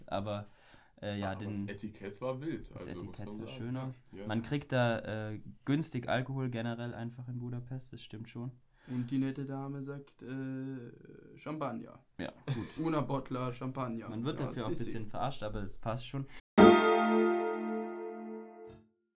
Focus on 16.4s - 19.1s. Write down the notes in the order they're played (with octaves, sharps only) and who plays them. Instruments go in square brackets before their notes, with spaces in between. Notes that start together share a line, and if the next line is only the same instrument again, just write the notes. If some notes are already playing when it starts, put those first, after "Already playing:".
[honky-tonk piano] A3 D#4 F4 G4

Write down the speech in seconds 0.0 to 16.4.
Aber äh, ja, Aber das den, Etikett war wild. das also, Etikett man sah schön aus. Ja. Man kriegt da äh, günstig Alkohol generell einfach in Budapest, das stimmt schon. Und die nette Dame sagt äh, Champagner. Ja, gut. Una Bottler Champagner. Man wird Ja, dafür auch ein bisschen verarscht, aber das passt schon.